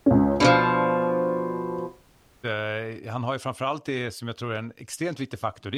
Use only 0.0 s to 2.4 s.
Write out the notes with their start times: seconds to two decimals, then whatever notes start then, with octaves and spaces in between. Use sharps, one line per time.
0.06 C#2 C#4
0.40 B2 D3 F3 D4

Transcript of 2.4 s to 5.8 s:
Uh, han har ju framförallt det som jag tror är en extremt viktig faktor, det